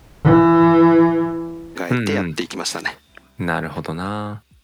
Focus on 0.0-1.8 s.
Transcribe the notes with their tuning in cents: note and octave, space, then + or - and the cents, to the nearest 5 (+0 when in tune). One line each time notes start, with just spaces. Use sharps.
E3 +20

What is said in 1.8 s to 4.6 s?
えてやっていきましたね。なるほどな。